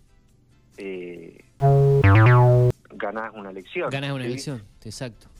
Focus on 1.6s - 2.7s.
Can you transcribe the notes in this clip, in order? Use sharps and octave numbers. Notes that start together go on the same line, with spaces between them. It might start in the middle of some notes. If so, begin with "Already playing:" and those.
Already playing: C#3
G2
A2
B2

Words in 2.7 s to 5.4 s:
ganás una elección. Ganas una elección, exacto.